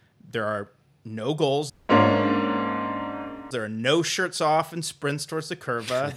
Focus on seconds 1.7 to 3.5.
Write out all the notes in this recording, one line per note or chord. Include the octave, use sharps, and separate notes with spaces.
G#2 A#3 C#4 D4